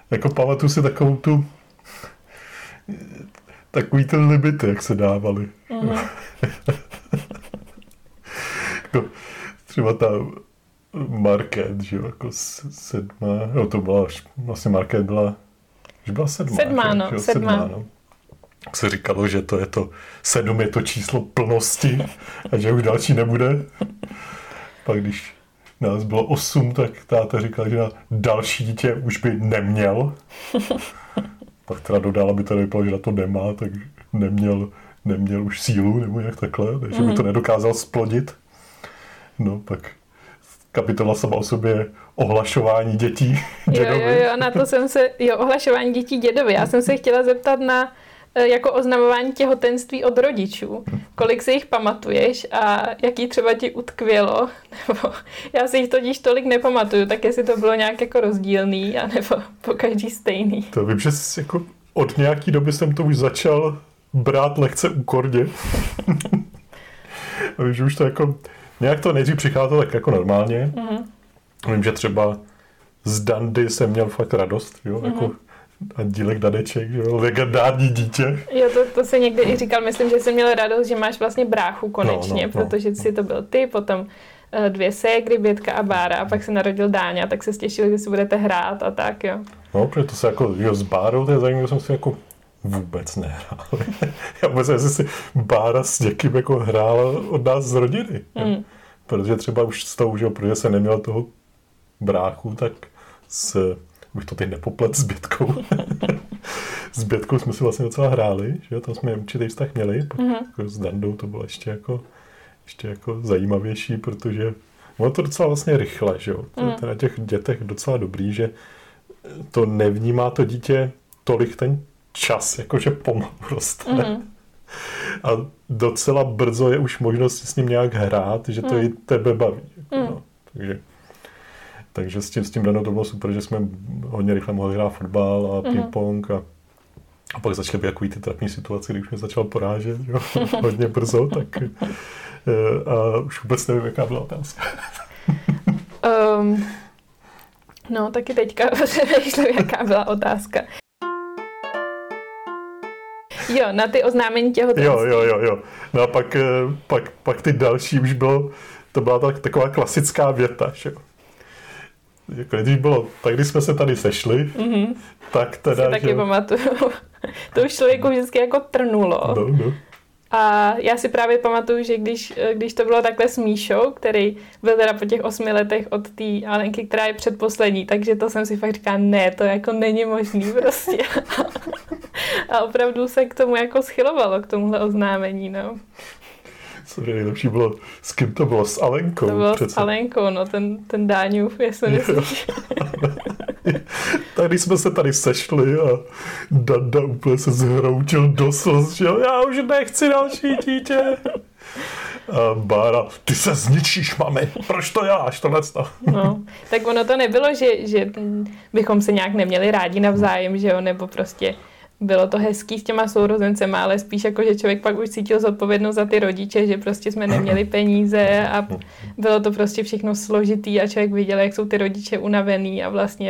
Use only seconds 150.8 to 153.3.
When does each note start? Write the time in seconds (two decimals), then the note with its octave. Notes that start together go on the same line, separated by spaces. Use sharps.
151.02 F4
151.37 A4
151.63 C#5
151.74 F4 D5
152.11 A4
152.47 F4
152.83 A4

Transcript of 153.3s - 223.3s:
Jo, na ty oznámení těhotenství. Jo, jo, jo, jo. No a pak, eh, pak, pak ty další už bylo, to byla tak, taková klasická věta, že jo. Jako když bylo, tak když jsme se tady sešli, mm-hmm. tak teda, si taky že... pamatuju. to už člověku vždycky jako trnulo. No, no. A já si právě pamatuju, že když, když to bylo takhle s Míšou, který byl teda po těch osmi letech od té Alenky, která je předposlední, takže to jsem si fakt říkala, ne, to jako není možný prostě. A opravdu se k tomu jako schylovalo, k tomuhle oznámení, no. Sorry, nejlepší bylo, s kým to bylo? S Alenkou? To bylo přece. s Alenkou, no, ten, ten Dáňův, jestli myslíš. tady jsme se tady sešli a Danda úplně se zhroutil do slz, že já už nechci další dítě. A Bára, ty se zničíš, mami, proč to děláš, tohle No, tak ono to nebylo, že, že bychom se nějak neměli rádi navzájem, že jo, nebo prostě bylo to hezký s těma sourozencema, ale spíš jako, že člověk pak už cítil zodpovědnost za ty rodiče, že prostě jsme neměli peníze a bylo to prostě všechno složitý a člověk viděl, jak jsou ty rodiče unavený a vlastně